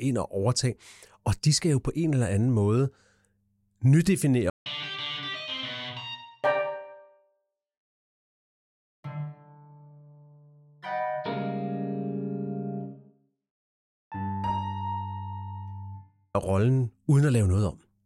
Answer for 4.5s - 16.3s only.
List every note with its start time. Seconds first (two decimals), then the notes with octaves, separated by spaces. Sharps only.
4.66 D3
4.83 G4
4.99 D3
5.23 G4
5.35 D#5
5.48 C4
5.63 B2
5.97 A#5
6.44 D5 G5 A#5
9.04 D3
10.82 D#5 F#5 G5 B5 G6 A6
11.26 C#3 G3 G#3 A#3 D#4 A#4
14.12 G2 A5
14.44 A#5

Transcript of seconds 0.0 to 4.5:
ind og overtage, og de skal jo på en eller anden måde nydefinere